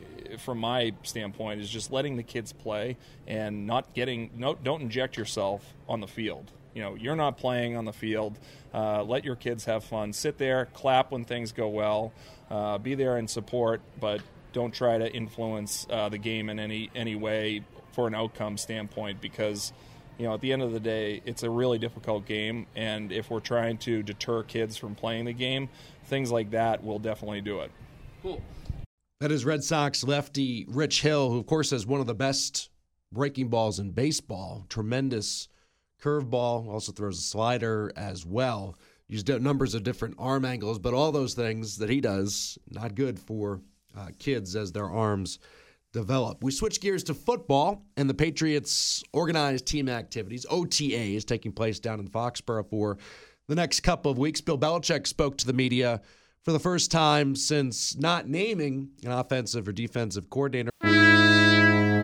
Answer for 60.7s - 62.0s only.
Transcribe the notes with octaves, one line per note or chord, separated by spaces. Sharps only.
G#2 E4